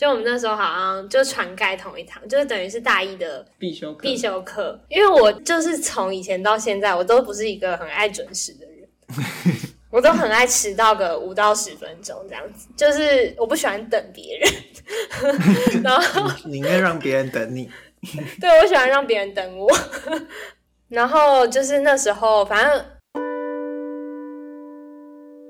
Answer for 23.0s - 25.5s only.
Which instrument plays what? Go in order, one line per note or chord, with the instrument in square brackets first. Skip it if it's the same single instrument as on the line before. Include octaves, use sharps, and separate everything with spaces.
[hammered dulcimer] D4 B4 D5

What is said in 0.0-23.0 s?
就我们那时候好像就传盖同一堂，就是等于是大一的必修课。必修课，因为我就是从以前到现在，我都不是一个很爱准时的人，我都很爱迟到个五到十分钟这样子。就是我不喜欢等别人，然后宁愿让别人等你。对，我喜欢让别人等我，然后就是那时候，反正